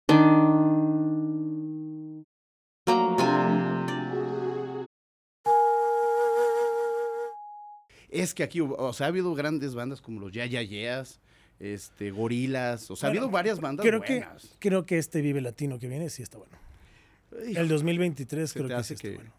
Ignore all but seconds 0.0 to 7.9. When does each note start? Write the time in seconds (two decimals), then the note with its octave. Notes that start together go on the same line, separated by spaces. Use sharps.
0.09 D#3 D4
2.87 F3 F#3 A3 A#3 D4 A#5
3.18 C3 F4 G#5
3.88 F#4 G#4 D5
5.46 A#4 G#5